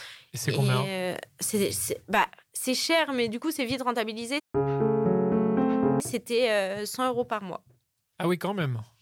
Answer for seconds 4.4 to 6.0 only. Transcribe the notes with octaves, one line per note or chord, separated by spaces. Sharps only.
C#3
A3
F#3
A3
C4
C#3